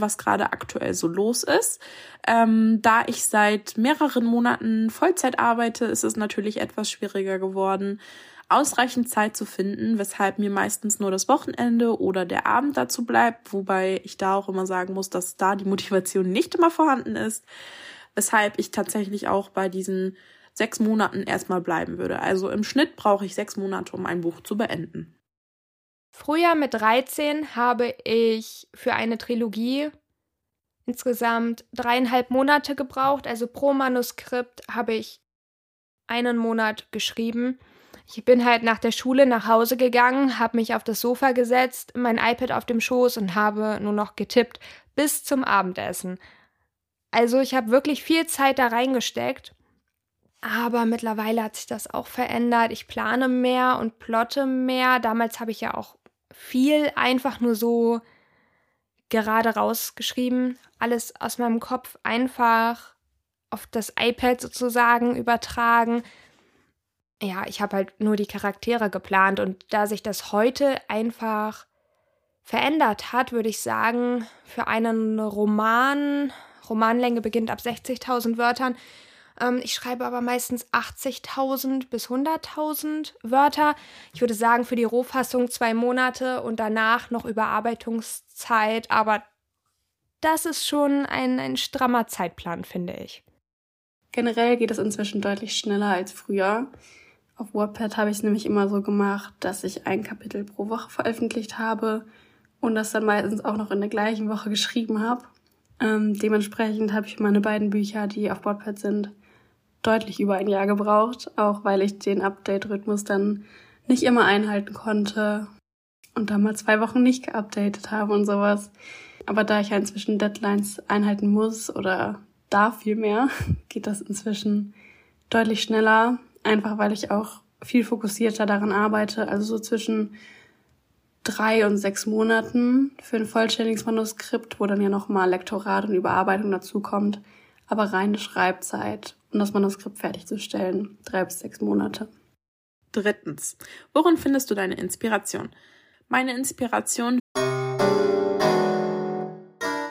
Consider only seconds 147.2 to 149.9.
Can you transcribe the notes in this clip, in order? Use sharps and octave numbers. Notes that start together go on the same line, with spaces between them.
C3 D#4 C#6
G2 A#2 C#3 G3 D4
D#3 E3 F#3 G#3 B3 D4
D4 E4 A#4